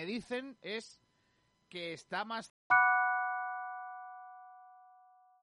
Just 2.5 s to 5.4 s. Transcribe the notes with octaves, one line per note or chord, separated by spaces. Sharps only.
F#5 B5 D6 F#6 C#7